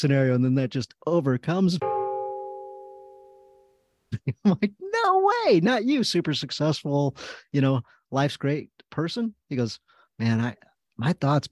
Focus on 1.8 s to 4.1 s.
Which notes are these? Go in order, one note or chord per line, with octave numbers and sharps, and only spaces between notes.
G4 A4 C5 G#5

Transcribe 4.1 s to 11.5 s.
me. I'm like, no way, not you, super successful, you know, life's great person. He goes, man, I, my thoughts,